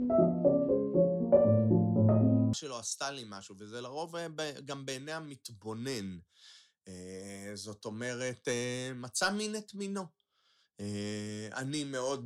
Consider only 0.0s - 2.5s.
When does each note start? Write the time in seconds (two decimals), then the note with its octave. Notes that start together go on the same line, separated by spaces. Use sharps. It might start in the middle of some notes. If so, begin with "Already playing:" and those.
Already playing: B3
0.10 E5
0.18 F3 D#5
0.44 C#3 D5
0.69 G#3 C5
0.94 F3 C#5
1.20 A#3
1.32 D5
1.45 A2
1.70 F3
1.96 A2
2.09 D#5
2.21 C4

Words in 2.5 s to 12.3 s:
שלו עשתה לי משהו, וזה לרוב אה, גם בעיני המתבונן. אה, זאת אומרת, מצא מין את מינו. אני מאוד